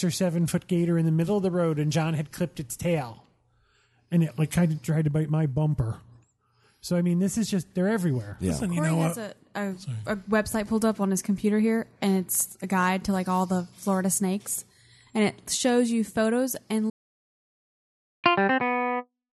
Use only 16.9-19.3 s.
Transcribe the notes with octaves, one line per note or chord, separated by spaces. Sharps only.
F4
G3
C4
B3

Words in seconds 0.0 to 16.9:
or seven foot gator in the middle of the road and John had clipped its tail. And it like kind of tried to bite my bumper. So I mean, this is just they're everywhere. Yeah. Listen, you Corey know has what? a, a, a website pulled up on his computer here, and it's a guide to like all the Florida snakes, and it shows you photos and